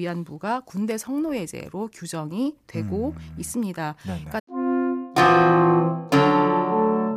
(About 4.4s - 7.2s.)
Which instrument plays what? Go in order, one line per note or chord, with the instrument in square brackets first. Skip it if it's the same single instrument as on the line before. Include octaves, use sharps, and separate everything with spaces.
[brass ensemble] C4 F4
[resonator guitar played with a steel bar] A#2 F3 F#4 [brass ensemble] E3 C4
[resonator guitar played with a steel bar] D3 F#3 C#4 [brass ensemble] F3 A4
[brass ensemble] A3 A4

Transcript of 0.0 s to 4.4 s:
위안부가 군대 성노예제로 규정이 되고 음. 있습니다. 네네. 그러니까